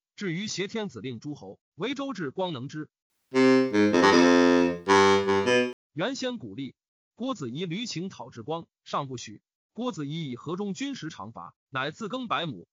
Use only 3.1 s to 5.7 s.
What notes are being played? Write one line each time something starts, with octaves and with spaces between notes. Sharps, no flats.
C3
G#2
F2
G2
F2
G2
G2
B2